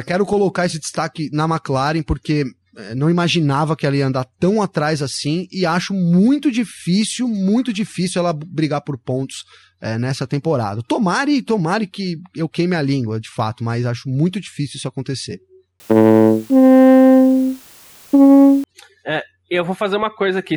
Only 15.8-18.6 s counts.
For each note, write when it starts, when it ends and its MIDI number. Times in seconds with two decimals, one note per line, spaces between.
15.90 16.36 45
16.51 17.50 60
18.14 18.61 61